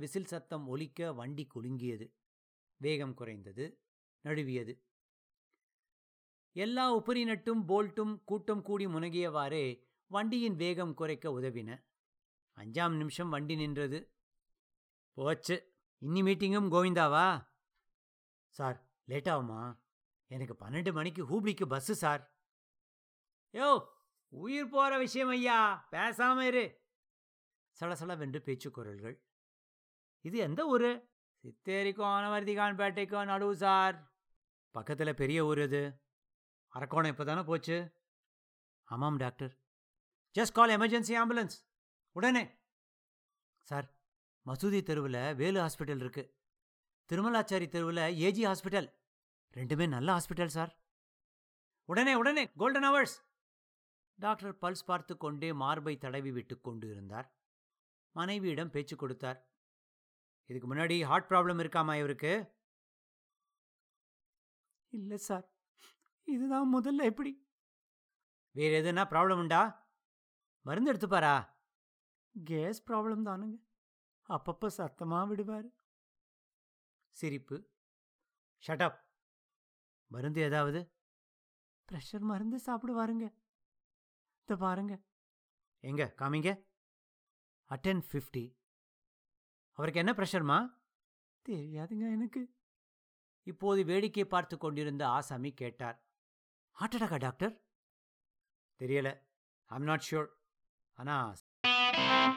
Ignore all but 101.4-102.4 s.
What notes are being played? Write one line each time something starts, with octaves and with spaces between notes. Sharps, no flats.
B3
C3 E4
C4